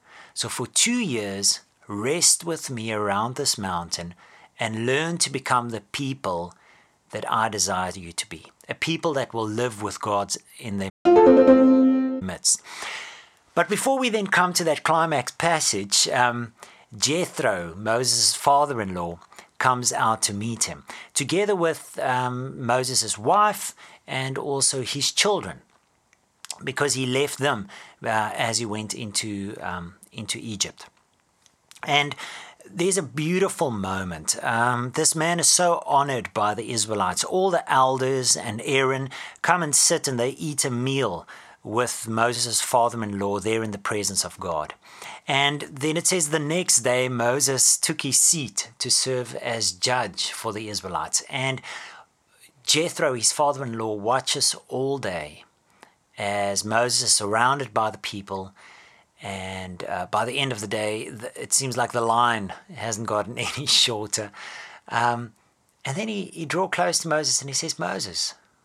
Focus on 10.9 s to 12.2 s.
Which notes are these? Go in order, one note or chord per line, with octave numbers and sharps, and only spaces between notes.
F4
A4
C4
C4
C4